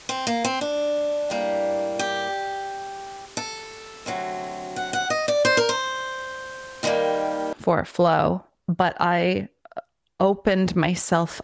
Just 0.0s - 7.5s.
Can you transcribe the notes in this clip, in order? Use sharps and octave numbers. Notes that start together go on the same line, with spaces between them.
C4
A#3
C4
D4
A2 G3 A#3
G4
A4
D2 C3 F#3
F#5
F#5
D#5
D5
C5
A#4
C5
D#2 D#3 G3 A#3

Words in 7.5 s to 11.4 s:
for flow, but I opened myself